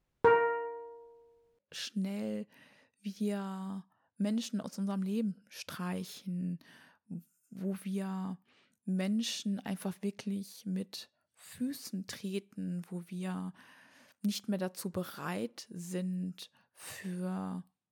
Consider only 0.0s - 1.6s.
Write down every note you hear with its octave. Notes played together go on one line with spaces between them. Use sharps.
A#4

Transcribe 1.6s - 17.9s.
schnell wir Menschen aus unserem Leben streichen, wo wir Menschen einfach wirklich mit Füßen treten, wo wir nicht mehr dazu bereit sind, für